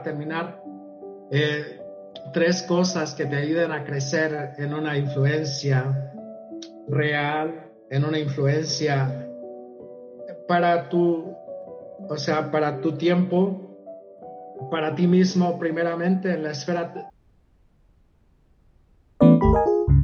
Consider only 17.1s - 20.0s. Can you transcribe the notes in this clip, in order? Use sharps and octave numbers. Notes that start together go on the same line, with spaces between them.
E3 A3 B3 C#4 B4 D5
G#1 D#2 A3 G4 B5
A#4 D#5 G#5
F4 G#4
C#2 G2 C#3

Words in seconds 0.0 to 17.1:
terminar eh, tres cosas que te ayuden a crecer en una influencia real, en una influencia para tu, o sea, para tu tiempo, para ti mismo primeramente, en la esfera